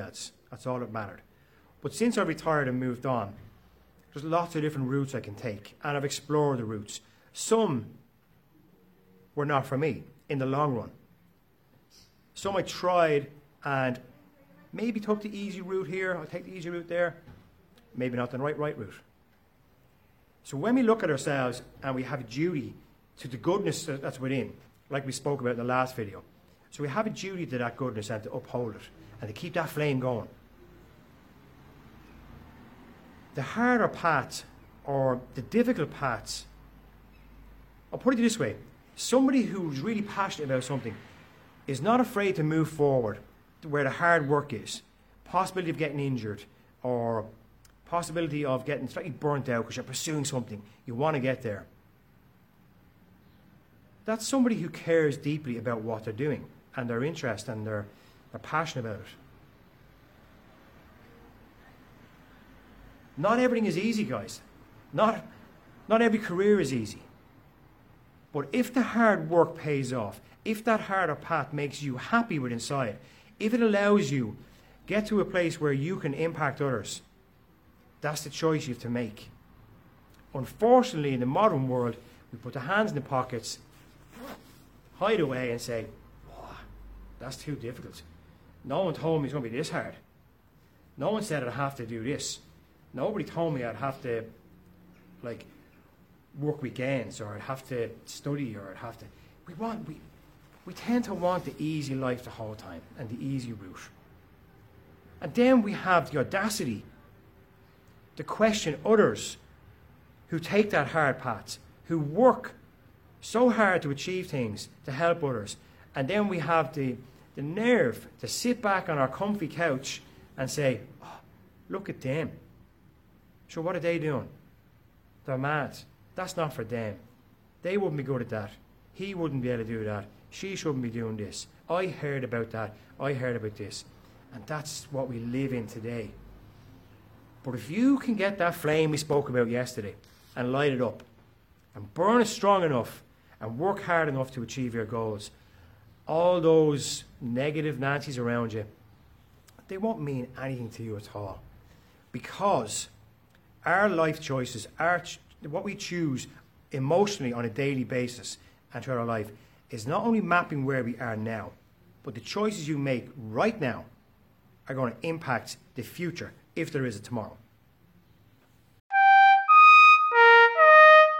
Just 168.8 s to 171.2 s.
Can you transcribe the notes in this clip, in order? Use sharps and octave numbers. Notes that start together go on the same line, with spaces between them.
G5
D#6
A#4
D#5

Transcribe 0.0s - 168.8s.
else. That's all that mattered. But since I retired and moved on, there's lots of different routes I can take, and I've explored the routes. Some were not for me in the long run. Some I tried and maybe took the easy route here, I'll take the easy route there, maybe not the right, right route. So when we look at ourselves and we have a duty to the goodness that's within, like we spoke about in the last video, so we have a duty to that goodness and to uphold it and to keep that flame going. the harder paths or the difficult paths, I'll put it this way somebody who's really passionate about something is not afraid to move forward to where the hard work is, possibility of getting injured, or possibility of getting slightly burnt out because you're pursuing something, you want to get there. That's somebody who cares deeply about what they're doing and their interest and their, their passion about it. Not everything is easy, guys. Not, not every career is easy. But if the hard work pays off, if that harder path makes you happy with inside, if it allows you get to a place where you can impact others, that's the choice you have to make. Unfortunately, in the modern world, we put the hands in the pockets, hide away, and say, oh, that's too difficult. No one told me it's going to be this hard. No one said I'd have to do this. Nobody told me I'd have to, like, work weekends or I'd have to study or I'd have to. We want we we tend to want the easy life the whole time and the easy route. And then we have the audacity to question others who take that hard path, who work so hard to achieve things to help others. And then we have the, the nerve to sit back on our comfy couch and say, oh, look at them. So what are they doing? They're mad. That's not for them. They wouldn't be good at that. He wouldn't be able to do that. She shouldn't be doing this. I heard about that. I heard about this. And that's what we live in today. But if you can get that flame we spoke about yesterday and light it up and burn it strong enough and work hard enough to achieve your goals, all those negative Nancy's around you, they won't mean anything to you at all. Because our life choices, our ch- what we choose emotionally on a daily basis and throughout our life, is not only mapping where we are now, but the choices you make right now are going to impact the future if there is a tomorrow.